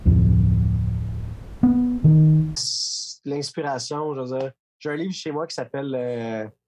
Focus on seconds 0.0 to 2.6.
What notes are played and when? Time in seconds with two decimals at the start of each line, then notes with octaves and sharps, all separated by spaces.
0.06 D1 F2
1.63 B3
2.04 D#3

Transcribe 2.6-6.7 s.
L'inspiration, je veux dire, j'ai un livre chez moi qui s'appelle euh,